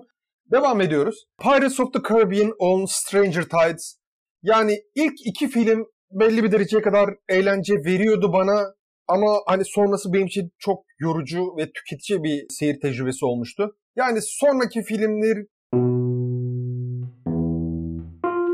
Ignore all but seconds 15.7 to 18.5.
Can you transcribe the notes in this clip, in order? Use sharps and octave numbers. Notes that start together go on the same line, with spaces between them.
B2
E2
F4